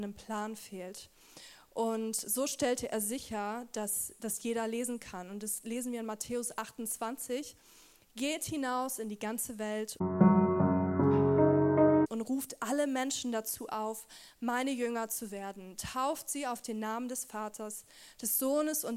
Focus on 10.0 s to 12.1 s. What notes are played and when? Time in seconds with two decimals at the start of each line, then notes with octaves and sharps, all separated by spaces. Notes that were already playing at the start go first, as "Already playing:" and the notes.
Already playing: F#2 F#3
10.21 F#3
10.60 F#2
10.99 C#3
11.38 D#4
11.77 D#4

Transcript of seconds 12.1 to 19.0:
und ruft alle Menschen dazu auf, meine Jünger zu werden. Tauft sie auf den Namen des Vaters, des Sohnes und